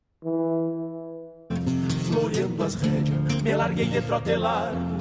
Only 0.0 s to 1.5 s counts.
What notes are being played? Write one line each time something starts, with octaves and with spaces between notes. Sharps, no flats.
E3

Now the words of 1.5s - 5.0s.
Floreando as rédeas, me larguei de trotelar